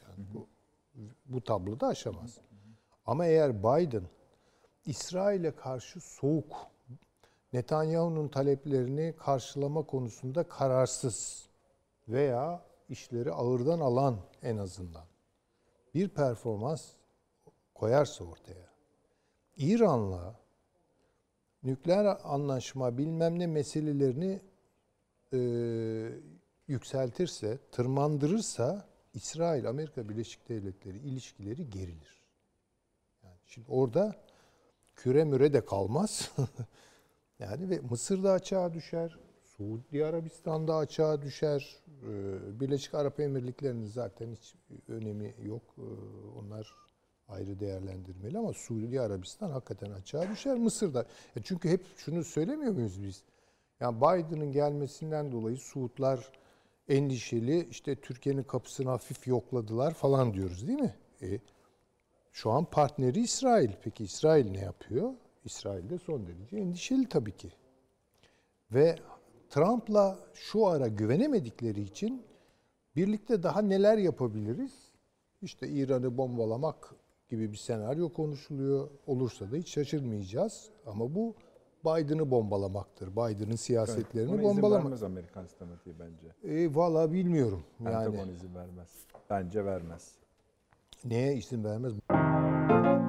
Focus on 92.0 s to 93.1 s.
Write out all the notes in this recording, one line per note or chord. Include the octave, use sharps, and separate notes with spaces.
F2 C3 D#3
A#2 F3 F4 A4
C#4 F4